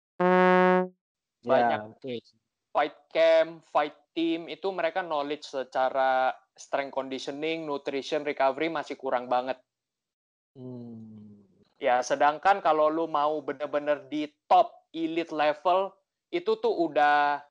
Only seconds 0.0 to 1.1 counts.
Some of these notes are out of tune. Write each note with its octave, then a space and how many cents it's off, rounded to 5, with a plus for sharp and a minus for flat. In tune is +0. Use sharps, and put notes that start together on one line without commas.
F#3 -20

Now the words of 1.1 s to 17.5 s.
Ya, banyak. Ya, betul. Fight camp, fight team itu mereka knowledge secara strength conditioning, nutrition, recovery masih kurang banget. Hmm. Ya, sedangkan kalau lu mau bener-bener di top elite level, itu tuh udah